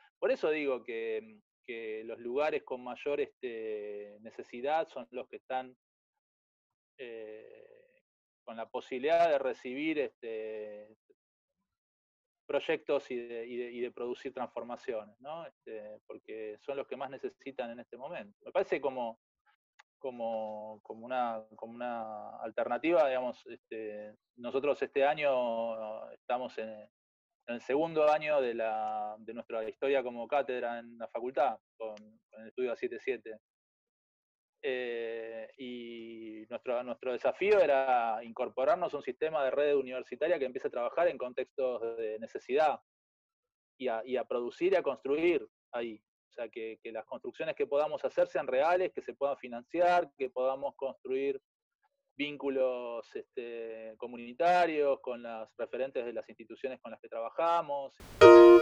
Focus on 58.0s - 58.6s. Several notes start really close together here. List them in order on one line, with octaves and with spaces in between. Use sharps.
G4 A#4 D#5 F4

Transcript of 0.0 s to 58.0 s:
Por eso digo que, los lugares con mayor este, necesidad son los que están eh, con la posibilidad de recibir este, proyectos y de, producir transformaciones, ¿no? Este, porque son los que más necesitan en este momento. Me parece como como, como, una, como una alternativa, digamos, este, nosotros este año estamos en, el segundo año de, la, de nuestra historia como cátedra en la facultad, con, el estudio A77. Eh, y nuestro, nuestro desafío era incorporarnos a un sistema de red universitaria que empiece a trabajar en contextos de necesidad y a, y a producir y a construir ahí. O sea, que, las construcciones que podamos hacer sean reales, que se puedan financiar, que podamos construir vínculos este, comunitarios con las referentes de las instituciones con las que trabajamos.